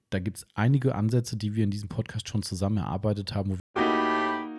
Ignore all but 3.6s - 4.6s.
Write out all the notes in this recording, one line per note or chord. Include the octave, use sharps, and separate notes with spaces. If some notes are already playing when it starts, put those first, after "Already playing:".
A2 A#3 D#4 F#4 G4 B5